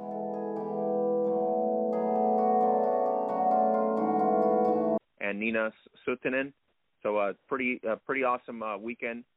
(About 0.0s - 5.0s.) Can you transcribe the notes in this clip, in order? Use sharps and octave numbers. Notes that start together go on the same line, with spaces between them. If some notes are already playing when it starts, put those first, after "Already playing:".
Already playing: E3 G#3 B3
A4
G#4
E3 G#3 B3 G4
B2 F#3 A3
B2 F#3 A3 G#4
G4
F#4
C#3 F#3 A3 D4 F4
F#4
G4
C#3 F#3 A3 D4 F#4
F4
F4
G#2 E3 A3 F#4
F4
F#4
G#2 E3 A3 F#4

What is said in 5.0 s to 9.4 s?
and Nina Sutinen. So uh, pretty uh, pretty awesome uh, weekend.